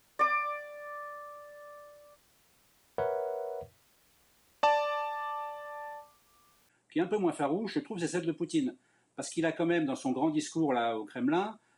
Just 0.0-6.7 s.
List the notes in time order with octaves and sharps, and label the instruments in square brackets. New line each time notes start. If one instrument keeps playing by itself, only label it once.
[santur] D5 D6
[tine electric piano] A#4 B4 C#5 E5 F#5
[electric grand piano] D5 A5 D6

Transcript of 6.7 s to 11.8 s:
qui est un peu moins farouche, je trouve, c'est celle de Poutine. Parce qu'il a quand même, dans son grand discours là au Kremlin,